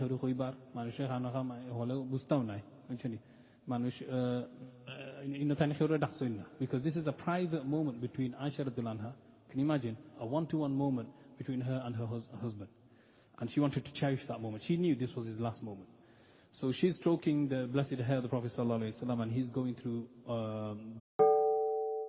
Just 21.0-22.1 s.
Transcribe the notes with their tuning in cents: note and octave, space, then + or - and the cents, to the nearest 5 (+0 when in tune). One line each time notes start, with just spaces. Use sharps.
A4 +0 D5 +0 G5 -45